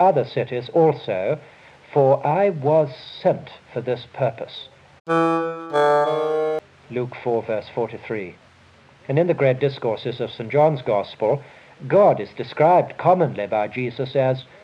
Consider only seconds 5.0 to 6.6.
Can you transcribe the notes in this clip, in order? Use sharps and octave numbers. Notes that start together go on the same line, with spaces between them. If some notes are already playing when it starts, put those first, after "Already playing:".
E3
D3
D#3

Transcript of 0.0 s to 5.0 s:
other cities also, for I was sent for this purpose.